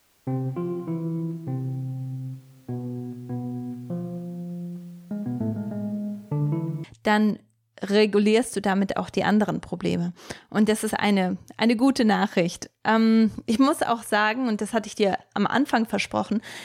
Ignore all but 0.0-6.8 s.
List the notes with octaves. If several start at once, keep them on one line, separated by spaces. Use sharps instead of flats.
C3 C4
F3 F4
E3 E4
C3 C4
B2 B3
B2 B3
F3
G#3
B2 B3
A2 A3
G#3
G#3
D3 D4
E3 E4